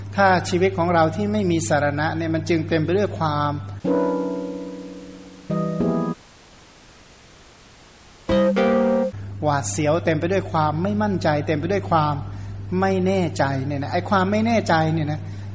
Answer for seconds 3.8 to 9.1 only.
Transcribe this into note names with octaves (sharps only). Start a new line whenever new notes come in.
F#3 C#4 D4 E4 A#4 B4
E3 G3 D#5
F3 A#3 B3 E4 G4 G#4
G3 E4 C5 D#5
A#3 B3 G4 C5